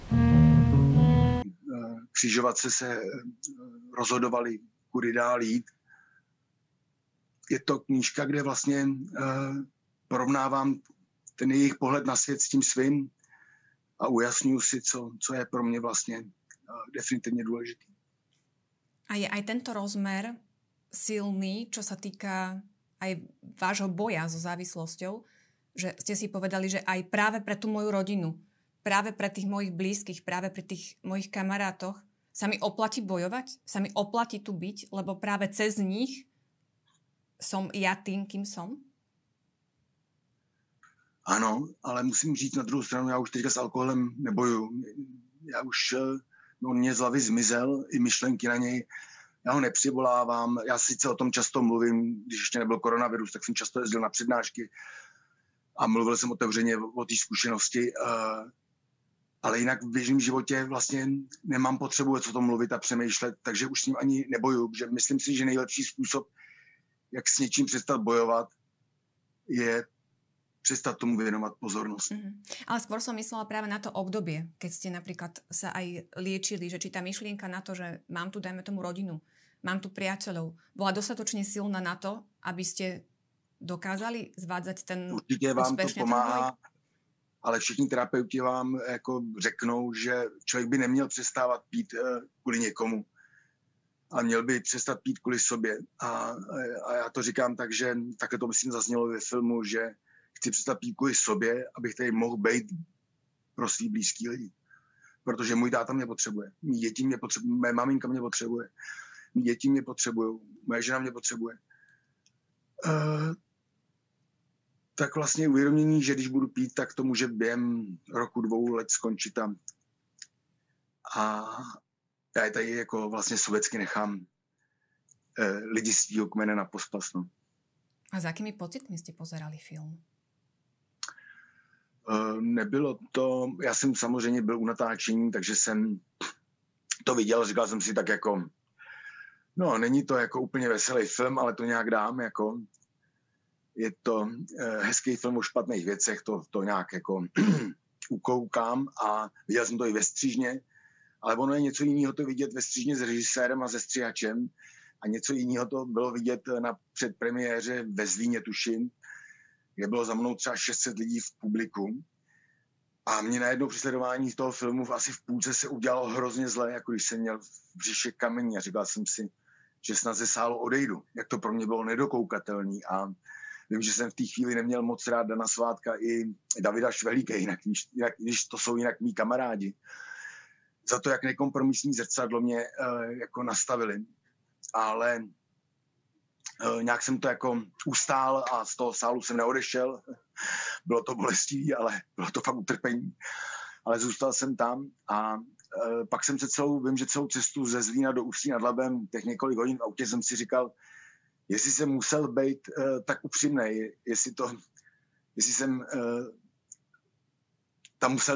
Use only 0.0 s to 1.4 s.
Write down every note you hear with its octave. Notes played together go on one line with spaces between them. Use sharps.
E1 A#3
D#2
E1
C#3
D#2 B3
E1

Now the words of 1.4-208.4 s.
e, křižovatce se e, rozhodovali, kudy dál jít. Je to knížka, kde vlastně e, porovnávám ten jejich pohled na svět s tím svým a ujasňuju si, co, co je pro mě vlastně e, definitivně důležitý. A je aj tento rozmer silný, čo sa týka aj vášho boja so závislosťou, že ste si povedali, že aj práve pre tú moju rodinu, práve pre tých mojich blízkych, práve pri tých mojich kamarátoch sa mi oplatí bojovať, sa mi oplatí tu byť, lebo práve cez nich som ja tým, kým som? Ano, ale musím říct na druhou stranu, já už teďka s alkoholem neboju. Já už, eh, no, mě z hlavy zmizel i myšlenky na něj já ho nepřivolávám, já sice o tom často mluvím, když ještě nebyl koronavirus, tak jsem často jezdil na přednášky a mluvil jsem otevřeně o té zkušenosti, uh, ale jinak v běžném životě vlastně nemám potřebu o tom mluvit a přemýšlet, takže už s ním ani neboju, že myslím si, že nejlepší způsob, jak s něčím přestat bojovat, je přestat tomu věnovat pozornost. Mm-hmm. Ale skôr som myslela práve na to obdobie, keď ste napríklad sa aj liečili, že či tá myšlienka na to, že mám tu, dajme tomu rodinu, mám tu priateľov, bola dostatočne silná na to, aby ste dokázali zvádzať ten Určitě vám to pomáhá, ale všichni terapeuti vám jako řeknou, že člověk by neměl přestávat pít uh, kvůli někomu a měl by přestat pít kvůli sobě. A, a já to říkám tak, že takhle to myslím zaznělo ve filmu, že chci přestat pít kvůli sobě, abych tady mohl být pro svý blízký lidi. Protože můj táta mě potřebuje, mý děti mě potřebuje, mé maminka mě potřebuje, mý děti mě potřebují, moje žena mě potřebuje. Uh, tak vlastně uvědomění, že když budu pít, tak to může během roku, dvou let skončit tam. A já je tady jako vlastně sovětsky nechám uh, lidi svýho kmene na pospas. No. A za jakými pocitmi jste pozerali film? Eh, nebylo to, já jsem samozřejmě byl u natáčení, takže jsem to viděl, říkal jsem si tak jako, no není to jako úplně veselý film, ale to nějak dám, jako je to eh, hezký film o špatných věcech, to, to nějak jako ukoukám a viděl jsem to i ve střížně, ale ono je něco jiného to vidět ve střížně s režisérem a se stříhačem a něco jiného to bylo vidět na předpremiéře ve Zlíně, tuším, kde bylo za mnou třeba 600 lidí v publiku. A mě najednou při sledování toho filmu asi v půlce se udělalo hrozně zle, jako když jsem měl v břiše kamení a říkal jsem si, že snad ze sálu odejdu. Jak to pro mě bylo nedokoukatelný a vím, že jsem v té chvíli neměl moc rád Dana Svátka i Davida Švelíka, jinak, jinak, když to jsou jinak mý kamarádi. Za to, jak nekompromisní zrcadlo mě uh, jako nastavili. Ale Eh, nějak jsem to jako ustál a z toho sálu jsem neodešel. Bylo to bolestivý, ale bylo to fakt utrpení. Ale zůstal jsem tam a uh, pak jsem se celou, vím, že celou cestu ze Zlína do Ústí nad Labem, těch několik hodin v autě jsem si říkal, jestli jsem musel být uh, tak upřímný, jestli to, jestli jsem uh, tam musel